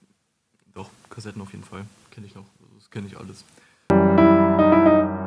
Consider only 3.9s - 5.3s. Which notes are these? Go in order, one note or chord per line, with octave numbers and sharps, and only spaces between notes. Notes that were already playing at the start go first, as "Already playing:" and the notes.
Already playing: F#2 E3 G3
E4
D#4
E4
D#4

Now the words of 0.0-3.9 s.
doch, Kassetten auf jeden Fall. Kenne ich noch. Also, das kenne ich alles.